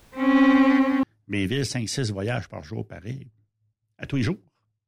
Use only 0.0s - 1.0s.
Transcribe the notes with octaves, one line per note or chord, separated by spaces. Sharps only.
C4 C#4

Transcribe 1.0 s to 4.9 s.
mais virent 5-6 voyages par jour, pareil. À tous les jours.